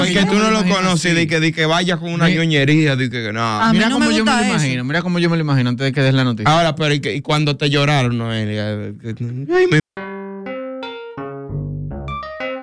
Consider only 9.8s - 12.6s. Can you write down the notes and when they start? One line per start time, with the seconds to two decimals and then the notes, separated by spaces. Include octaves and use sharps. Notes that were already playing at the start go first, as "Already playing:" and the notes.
9.97 G3
10.46 C4
10.83 A#4
11.18 C#3
11.49 G1
11.91 C#2
12.08 D6
12.23 D#5
12.40 C4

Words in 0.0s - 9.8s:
es sé. que tú no lo imagino conoces así. de que, de que vayas con una ñoñería. De que, no. Mira no cómo me yo me lo eso. imagino, mira cómo yo me lo imagino antes de que des la noticia. Ahora, pero y, que- y cuando te lloraron, Noelia, que- ay, mi